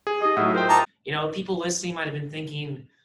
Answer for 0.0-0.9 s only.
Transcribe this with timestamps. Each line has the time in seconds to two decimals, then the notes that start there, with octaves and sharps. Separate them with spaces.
0.07 G#4
0.22 D#4 G4 D#5
0.37 A2 F#3 E5 F#5 D#6 F6
0.55 F4 A#4 C5 G5 C6
0.69 D#4 A5 A#5 D6